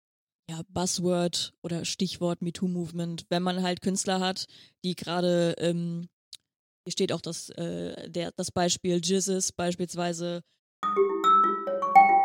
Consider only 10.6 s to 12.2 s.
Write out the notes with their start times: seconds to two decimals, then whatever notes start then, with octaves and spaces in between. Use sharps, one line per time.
10.83 D#6
10.96 G4
11.09 E4
11.24 E6
11.44 F4
11.67 C#5
11.82 C#6
11.95 G5
12.09 F4